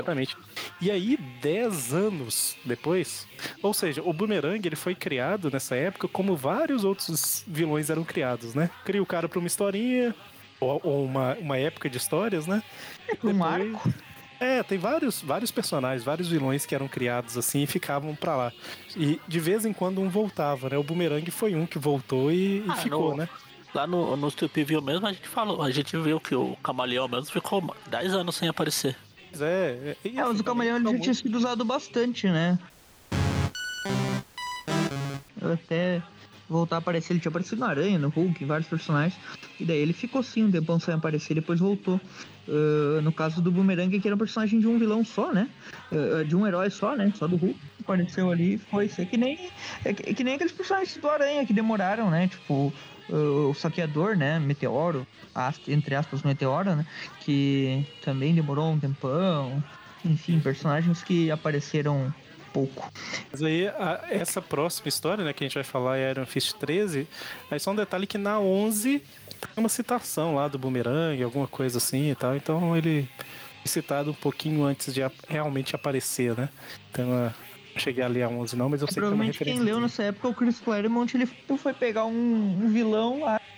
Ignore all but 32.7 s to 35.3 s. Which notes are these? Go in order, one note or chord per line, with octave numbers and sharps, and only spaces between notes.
F2 G#2 C#3
F#6
C3 G3
B5
D#3 G3 E4
C#3